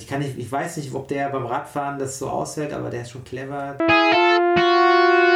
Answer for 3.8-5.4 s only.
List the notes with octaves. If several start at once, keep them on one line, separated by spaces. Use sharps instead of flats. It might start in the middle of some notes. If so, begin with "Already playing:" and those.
Already playing: E4
G#4
F4 A4
F#4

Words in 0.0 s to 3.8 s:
Ich, kann nicht, ich weiß nicht, ob der beim Radfahren das so aushält, aber der ist schon clever.